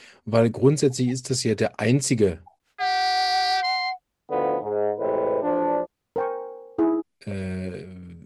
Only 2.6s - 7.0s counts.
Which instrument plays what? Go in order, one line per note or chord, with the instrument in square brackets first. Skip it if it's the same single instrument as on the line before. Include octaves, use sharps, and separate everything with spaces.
[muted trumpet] G4 [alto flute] F#5
[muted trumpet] C6
[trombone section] D2 D3 D#3 F3 B3
G#2
A1 A2 C3 G#3 B4
A1 F3 D4
[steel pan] A#4 C5 G5 G#5 C#6
D#4 E4 G#4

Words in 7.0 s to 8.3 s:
äh,